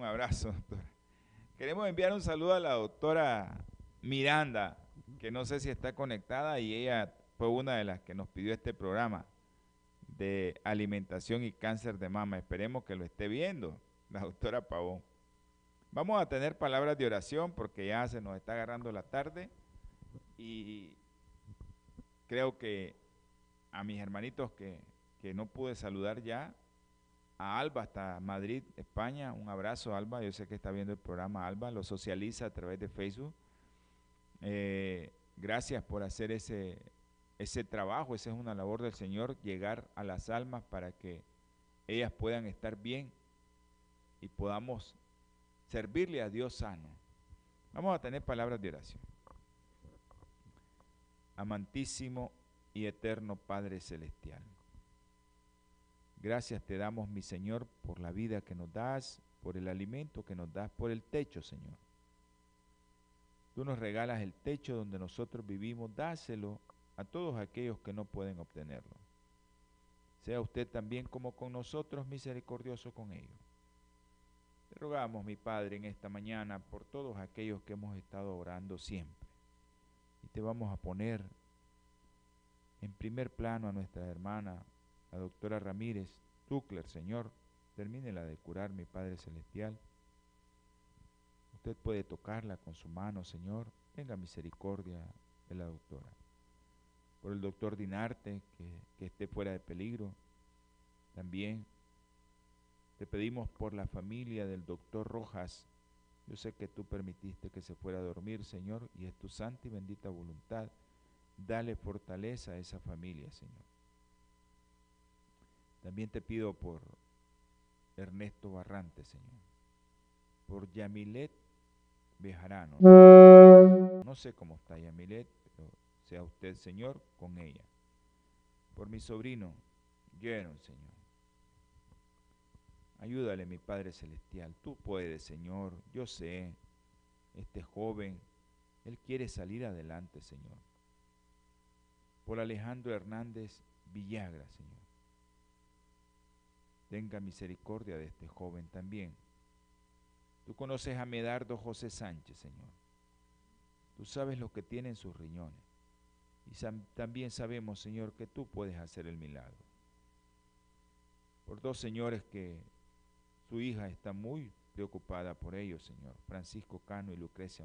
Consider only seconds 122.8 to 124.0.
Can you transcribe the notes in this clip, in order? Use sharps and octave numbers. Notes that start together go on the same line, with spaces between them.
F#3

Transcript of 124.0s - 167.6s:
No sé cómo está Yamilet, pero sea usted, Señor, con ella. Por mi sobrino, Jeron, Señor. Ayúdale, mi Padre Celestial. Tú puedes, Señor. Yo sé. Este joven, él quiere salir adelante, Señor. Por Alejandro Hernández Villagra, Señor. Tenga misericordia de este joven también. Tú conoces a Medardo José Sánchez, Señor. Tú sabes lo que tiene en sus riñones. Y también sabemos, Señor, que tú puedes hacer el milagro. Por dos señores que su hija está muy preocupada por ellos, Señor, Francisco Cano y Lucrecia